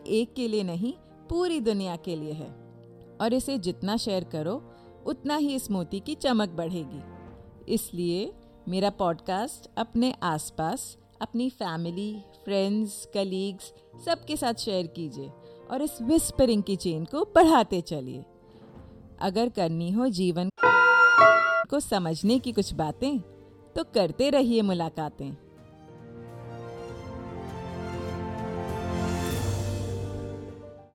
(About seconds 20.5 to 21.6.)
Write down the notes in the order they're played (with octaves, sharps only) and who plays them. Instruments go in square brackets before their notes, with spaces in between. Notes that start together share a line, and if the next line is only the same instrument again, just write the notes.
[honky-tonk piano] B4 A#5 [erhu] F6
[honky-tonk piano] E5 C#6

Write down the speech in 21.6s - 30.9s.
को समझने की कुछ बातें तो करते रहिए मुलाकातें।